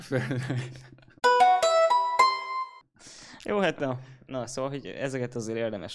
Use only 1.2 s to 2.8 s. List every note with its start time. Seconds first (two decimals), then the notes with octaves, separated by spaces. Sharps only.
1.24 B4
1.40 F#4
1.63 E5
1.90 B5
2.19 C6